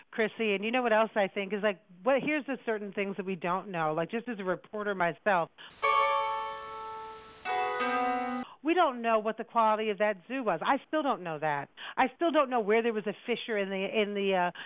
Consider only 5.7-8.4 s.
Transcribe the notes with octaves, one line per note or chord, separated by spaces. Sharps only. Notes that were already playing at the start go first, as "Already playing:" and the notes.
A4 C#5 D6
F#4 G#4 B4
B3 C4